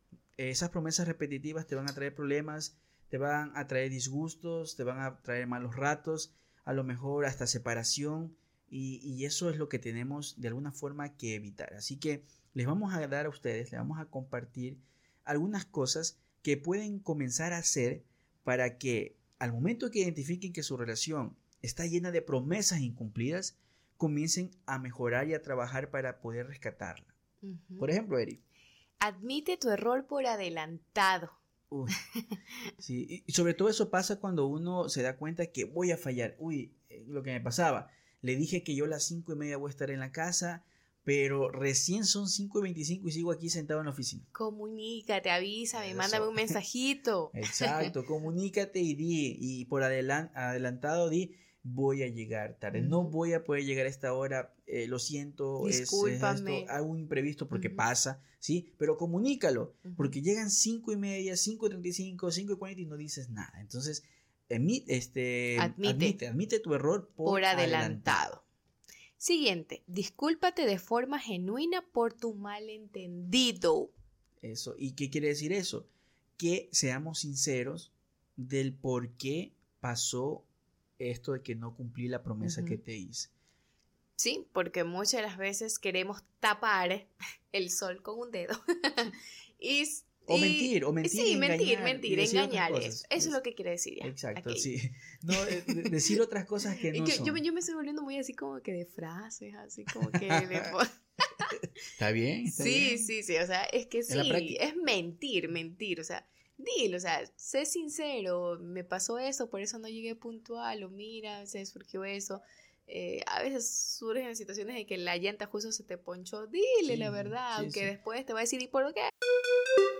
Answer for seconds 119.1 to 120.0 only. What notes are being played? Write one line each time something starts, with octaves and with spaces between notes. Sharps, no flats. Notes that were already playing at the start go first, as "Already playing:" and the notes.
B4
B4
C5
G4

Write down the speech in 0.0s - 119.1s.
Esas promesas repetitivas te van a traer problemas, te van a traer disgustos, te van a traer malos ratos, a lo mejor hasta separación, y, eso es lo que tenemos de alguna forma que evitar. Así que les vamos a dar a ustedes, les vamos a compartir algunas cosas que pueden comenzar a hacer para que al momento que identifiquen que su relación está llena de promesas incumplidas, comiencen a mejorar y a trabajar para poder rescatarla. Por ejemplo, Eri. Admite tu error por adelantado. sí, y sobre todo eso pasa cuando uno se da cuenta que voy a fallar. Uy, eh, lo que me pasaba. Le dije que yo a las cinco y media voy a estar en la casa, pero recién son cinco y veinticinco y sigo aquí sentado en la oficina. Comunícate, avísame, mándame un mensajito. Exacto, comunícate y di, y por adelantado di, voy a llegar tarde, no voy a poder llegar a esta hora, eh, lo siento, Discúlpame. es, algo imprevisto porque pasa, ¿sí? Pero comunícalo, porque llegan cinco y media, cinco treinta y cinco, cinco y cuarenta y no dices nada. Entonces, este, admite, admite, tu error por, adelantado. Siguiente, discúlpate de forma genuina por tu malentendido. Eso, ¿y qué quiere decir eso? Que seamos sinceros del por qué pasó esto de que no cumplí la promesa que te hice. Sí, porque muchas de las veces queremos tapar el sol con un dedo. y, o mentir, o mentir. Sí, mentir, mentir, engañar. Eso, es lo que quiere decir. Exacto, sí. No, eh, decir otras cosas que no son. Yo, yo, me estoy volviendo muy así como que de frases, así como que Está bien. sí, sí, sí. O sea, es que sí, es mentir, mentir. O sea, dilo, o sea, sé sincero, me pasó eso, por eso no llegué puntual, o mira, se surgió eso. Eh, a veces surgen situaciones de que la llanta justo se te ponchó, dile la verdad, aunque después te va a decir, ¿y por qué?